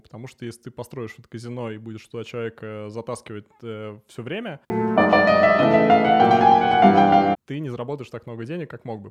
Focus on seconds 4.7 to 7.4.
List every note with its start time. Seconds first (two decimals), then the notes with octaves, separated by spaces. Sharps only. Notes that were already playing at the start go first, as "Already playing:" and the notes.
Already playing: A#2 F#3 A3
4.97 F#2 D#3 G#3 D5
5.13 D5
5.27 D#5
5.43 E5
5.59 C#3 E3 A3 D#5
5.73 E5
5.90 F5
6.05 F#5
6.20 A#2 F#3 A#3 G5
6.31 G5
6.41 G#5
6.52 G5
6.61 F#5
6.71 F#5
6.82 G2 E3 G3 F5
6.97 G5
7.12 F5